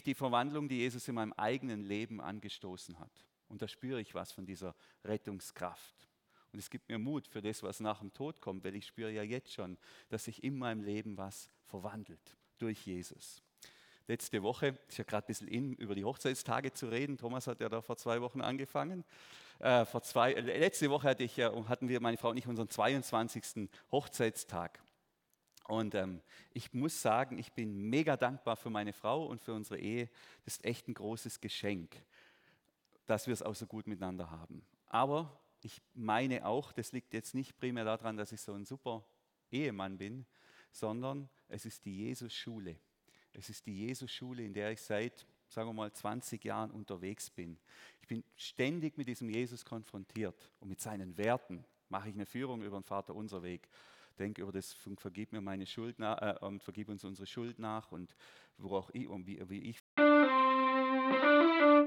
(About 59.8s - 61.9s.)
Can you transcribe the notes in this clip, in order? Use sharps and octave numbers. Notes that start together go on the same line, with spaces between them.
D4
C4
C4
D4
E4
D4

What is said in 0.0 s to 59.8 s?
die Verwandlung, die Jesus in meinem eigenen Leben angestoßen hat. Und da spüre ich was von dieser Rettungskraft. Und es gibt mir Mut für das, was nach dem Tod kommt, weil ich spüre ja jetzt schon, dass sich in meinem Leben was verwandelt durch Jesus. Letzte Woche, ist ja gerade ein bisschen in, über die Hochzeitstage zu reden. Thomas hat ja da vor zwei Wochen angefangen. Äh, vor zwei, letzte Woche hatte ich, hatten wir, meine Frau und ich, unseren 22. Hochzeitstag. Und ähm, ich muss sagen, ich bin mega dankbar für meine Frau und für unsere Ehe. Das ist echt ein großes Geschenk, dass wir es auch so gut miteinander haben. Aber ich meine auch, das liegt jetzt nicht primär daran, dass ich so ein super Ehemann bin, sondern es ist die Jesus-Schule. Es ist die Jesus-Schule, in der ich seit, sagen wir mal, 20 Jahren unterwegs bin. Ich bin ständig mit diesem Jesus konfrontiert und mit seinen Werten. Mache ich eine Führung über den Vater unser Weg denke über das, vergib mir meine Schuld äh, vergib uns unsere Schuld nach und wo auch ich, und wie, wie, ich